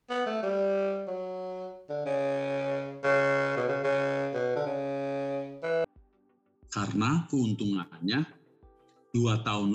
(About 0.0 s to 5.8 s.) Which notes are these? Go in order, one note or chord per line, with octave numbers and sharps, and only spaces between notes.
B3
A3
G3
F#3
D3
C#3
C#3
B2
C#3
C#3
B2
D3
C#3
E3